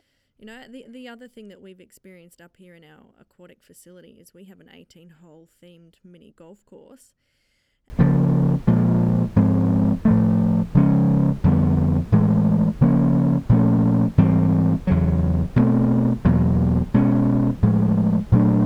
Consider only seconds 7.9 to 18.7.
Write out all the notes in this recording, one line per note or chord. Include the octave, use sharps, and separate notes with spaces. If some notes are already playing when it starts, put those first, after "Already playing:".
C#3 F3 A#3
A#2 F3 G#3
G#2 F3 G#3 C4
A2 F3 A3
C#3 F3 G#3 C#4
F2 D3 G3 B3
A2 E3 G#3
C#3 F3 A#3 C#4
A#2 F3 A3 C#4
G#2 E3 G3 C4
E2 C#3 F#3
B2 F#3 A3 C4
E2 B2 F#3 A#3
B2 G#3 C#4
A2 F3 G#3
A#2 F#3 A3 D4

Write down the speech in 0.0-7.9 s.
you know the the other thing that we've experienced up here in our aquatic facility is we have an 18 hole themed mini golf course